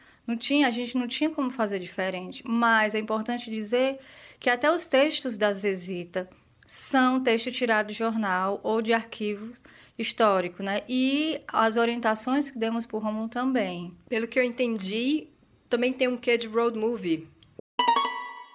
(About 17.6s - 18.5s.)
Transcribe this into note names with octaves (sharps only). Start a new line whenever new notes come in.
B5
A#5
C#6
B5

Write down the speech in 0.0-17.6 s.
não tinha, a gente não tinha como fazer diferente. Mas é importante dizer que até os textos da Zezita são textos tirados de jornal ou de arquivos histórico, né? E as orientações que demos por Romulo também. Pelo que eu entendi, também tem um quê de road movie.